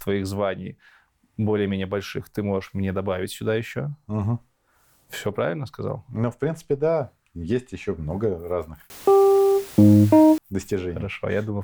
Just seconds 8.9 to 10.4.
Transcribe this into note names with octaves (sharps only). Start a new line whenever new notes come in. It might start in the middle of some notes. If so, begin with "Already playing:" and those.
G4
G#2
D#4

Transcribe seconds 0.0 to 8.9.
твоих званий, более-менее больших, ты можешь мне добавить сюда еще. Угу. Все правильно сказал? Ну, в принципе, да. Есть еще много разных